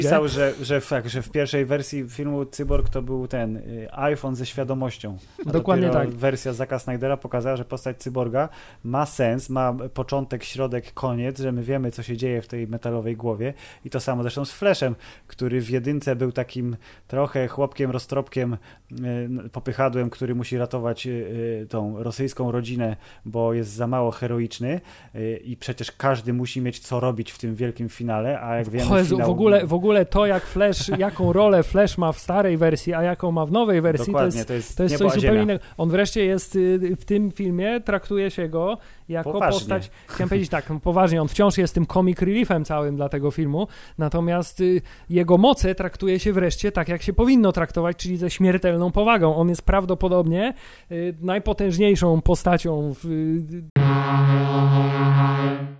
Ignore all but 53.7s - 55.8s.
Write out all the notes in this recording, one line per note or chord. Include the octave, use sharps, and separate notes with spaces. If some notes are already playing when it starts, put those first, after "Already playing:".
C#3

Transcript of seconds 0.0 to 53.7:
Ktoś napisał, że, że, w, że w pierwszej wersji filmu Cyborg to był ten y, iPhone ze świadomością. A Dokładnie tak. Wersja Zaka Snydera pokazała, że postać Cyborga ma sens, ma początek, środek, koniec, że my wiemy, co się dzieje w tej metalowej głowie i to samo zresztą z Flashem, który w jedynce był takim trochę chłopkiem, roztropkiem, y, popychadłem, który musi y, y, tą rosyjską rodzinę, bo jest za mało heroiczny y, i przecież każdy musi mieć co robić w tym wielkim finale, a jak wiemy... Jezu, finał... w, ogóle, w ogóle to, jak Flash, jaką rolę Flash ma w starej wersji, a jaką ma w nowej wersji, to jest, to jest, to jest coś zupełnie innego. On wreszcie jest w tym filmie, traktuje się go jako poważnie. postać, chciałem powiedzieć tak, no poważnie, on wciąż jest tym comic reliefem całym dla tego filmu, natomiast jego moce traktuje się wreszcie tak, jak się powinno traktować, czyli ze śmiertelną powagą. On jest prawdopodobnie Y, najpotężniejszą postacią w,